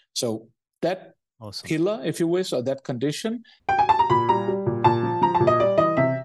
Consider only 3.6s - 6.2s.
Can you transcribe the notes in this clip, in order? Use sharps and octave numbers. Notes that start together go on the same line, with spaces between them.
G5
G#5
A5
A#5
A#2 B5
G3 A#5
G3
A#2
A#2 A5
F3
F3 A#5
A5
A#2
D#5
G3 D5
E3 D#5
C3 E5